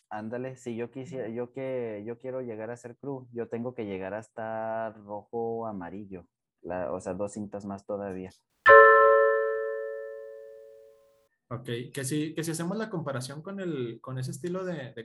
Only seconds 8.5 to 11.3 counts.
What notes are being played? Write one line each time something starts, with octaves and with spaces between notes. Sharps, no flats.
A4 C#5 C6 E6 A6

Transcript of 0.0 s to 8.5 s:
Ándale, si yo quisiera, yo que yo quiero llegar a ser crew, yo tengo que llegar hasta rojo amarillo, o sea, dos cintas más todavía.